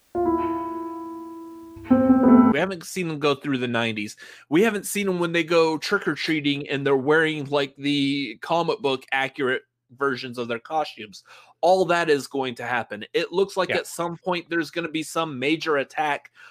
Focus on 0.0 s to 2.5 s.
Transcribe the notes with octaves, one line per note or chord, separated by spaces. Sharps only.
F4
E4
C4
C4
B3
A3